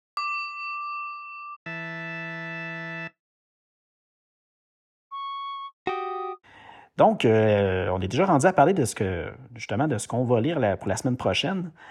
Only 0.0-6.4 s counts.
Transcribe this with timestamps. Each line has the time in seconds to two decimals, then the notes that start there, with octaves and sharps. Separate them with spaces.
0.17 D6
1.66 E3 E5 A5
5.12 C#6
5.87 F#4 G4 D#6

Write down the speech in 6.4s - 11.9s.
Donc, euh, on est déjà rendu à parler de ce que, justement, de ce qu'on va lire pour la semaine prochaine.